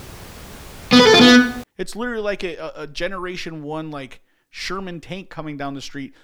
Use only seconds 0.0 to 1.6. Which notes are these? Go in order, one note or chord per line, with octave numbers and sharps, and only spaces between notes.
B3
B4
A4
F4
B3